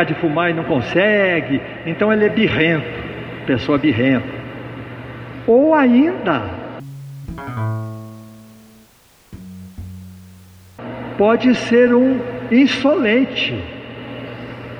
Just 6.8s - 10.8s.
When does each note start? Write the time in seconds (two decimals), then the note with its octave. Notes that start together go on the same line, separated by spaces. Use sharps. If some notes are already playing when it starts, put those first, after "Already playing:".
Already playing: C#3
7.28 E3
7.37 C#3
7.47 B2
7.57 A2
9.33 F#2
9.78 F#2